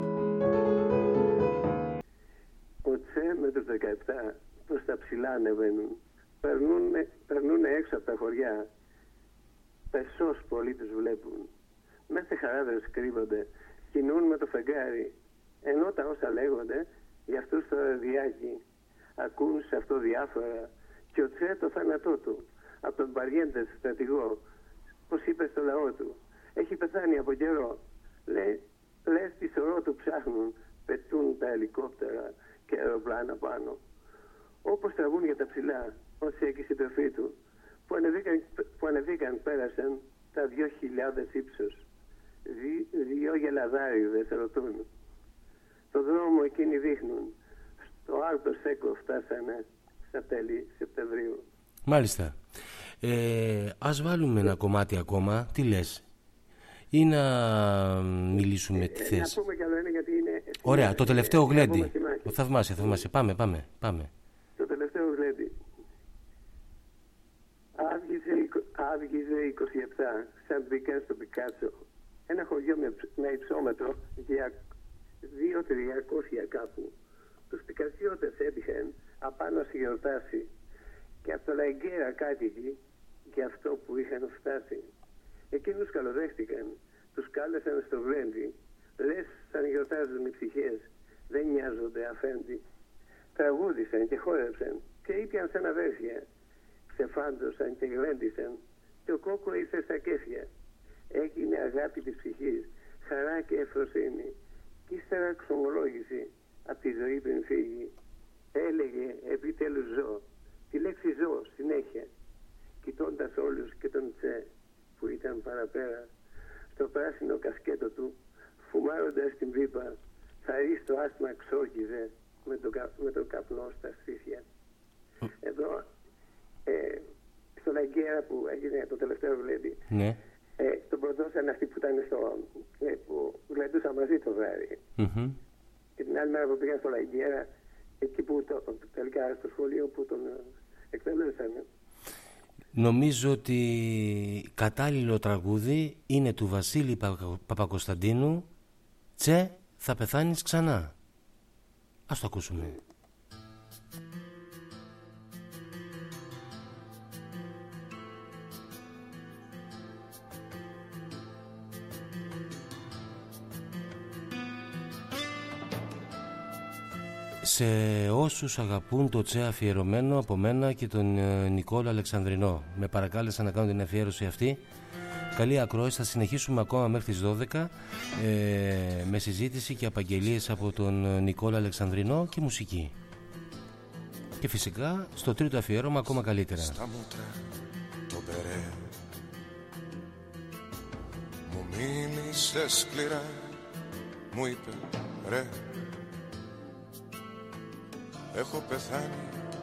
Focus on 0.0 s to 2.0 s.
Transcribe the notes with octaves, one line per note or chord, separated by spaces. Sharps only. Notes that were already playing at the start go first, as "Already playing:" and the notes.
Already playing: E3 G#3 C#4 B5
G#3
C#2 C#5
A4
G#3 G#4
A4
C#2 B4
G#4
C#3 A4
A4
D#2 B4
D#2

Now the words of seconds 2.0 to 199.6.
Ο Τσε με τους 17 προς τα ψηλά ανεβαίνουν. Περνούν, περνούν έξω από τα χωριά. Πεσός πολλοί τους βλέπουν. Μέσα σε χαράδρες κρύβονται. Κινούν με το φεγγάρι. Ενώ τα όσα λέγονται για αυτούς το διάκι. Ακούν σε αυτό διάφορα. Και ο Τσε το θάνατό του. Από τον Παριέντες στρατηγό. Πώς είπε στο λαό του. Έχει πεθάνει από καιρό. Λέει, λες τη σωρό του ψάχνουν. Πετούν τα ελικόπτερα και αεροπλάνα πάνω όπως τραβούν για τα ψηλά, όσοι έχει συντροφή του, που ανεβήκαν, που ανεβήκαν πέρασαν τα δυο χιλιάδες ύψος. Δυ, δυο γελαδάριδες ρωτούν. Το δρόμο εκείνοι δείχνουν. Στο Άρτο Σέκο φτάσανε στα τέλη Σεπτεμβρίου. Μάλιστα. Ε, ας βάλουμε ένα κομμάτι ακόμα. Τι λες; Ή να μιλήσουμε ε, τι θες; Να πούμε κι άλλο ένα γιατί είναι... Ωραία, το τελευταίο γλέντι. Ο θαυμάσια, θαυμάσια. Πάμε, πάμε, πάμε. Το τελευταίο γλέντι. Άβγιζε, εικο- άβγιζε 27, σαν μπήκα στο Πικάτσο. Ένα χωριό με, ψ- με υψόμετρο για 2-300 κάπου. Τους πικατσιώτες έτυχαν απάνω στη γιορτάση και από το Λαϊγκέρα κάτοικοι για αυτό που είχαν φτάσει. Εκείνους καλοδέχτηκαν, τους κάλεσαν στο βρέντι, λες σαν γιορτάζουν οι ψυχές, δεν νοιάζονται αφέντη. Τραγούδισαν και χόρεψαν και ήπιαν σαν αδέρφια. Ξεφάντωσαν και γλέντισαν και ο κόκο ήρθε στα κέφια. Έγινε αγάπη της ψυχής, χαρά και ευφροσύνη και ύστερα ξομολόγηση από τη ζωή πριν φύγει. Έλεγε επιτέλους ζω, τη λέξη ζω συνέχεια, κοιτώντας όλους και τον Τσε που ήταν παραπέρα, στο πράσινο κασκέτο του, φουμάροντας την πίπα, θα ρίξεις το άσμα ξόκιζε με τον, κα- με τον καπνό στα στήθια. Εδώ, ε, στο Λαγκέρα που έγινε το τελευταίο γλέντι, Ναι. Ε, τον προδώσαν αυτοί που ήταν στο, ε, που γλεντούσαν μαζί το βράδυ. Μμμ. Και την άλλη μέρα που πήγαν στο Λαγκέρα, εκεί που το, τελικά στο σχολείο που τον ε, εκτελέσαν. Νομίζω ότι κατάλληλο τραγούδι είναι του Βασίλη Παπα- Παπακοσταντίνου «Τσε, θα πεθάνεις ξανά». Ας το ακούσουμε. Σε όσους αγαπούν το τσε αφιερωμένο από μένα και τον ε, Νικόλα Αλεξανδρινό. Με παρακάλεσα να κάνω την αφιέρωση αυτή. Καλή ακρόαση, θα συνεχίσουμε ακόμα μέχρι τις 12 ε, με συζήτηση και απαγγελίες από τον ε, Νικόλα Αλεξανδρινό και μουσική. Και φυσικά στο τρίτο αφιέρωμα ακόμα καλύτερα. Στα μούτρα το μπερέ Μου μίλησες σκληρά Μου είπε ρε Έχω πεθάνει